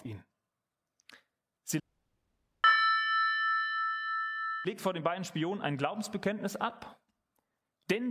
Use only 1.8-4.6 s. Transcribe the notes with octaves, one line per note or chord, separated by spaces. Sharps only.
E6 A6